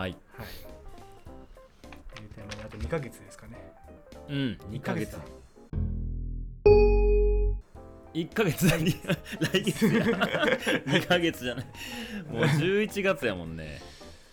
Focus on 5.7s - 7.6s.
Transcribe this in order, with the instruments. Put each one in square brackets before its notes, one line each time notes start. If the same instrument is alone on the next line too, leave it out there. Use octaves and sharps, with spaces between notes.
[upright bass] E1
[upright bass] F#1 [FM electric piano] G#4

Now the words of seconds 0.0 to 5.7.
はい。というあと2ヶ月ですかね。うん。2ヶ月だ。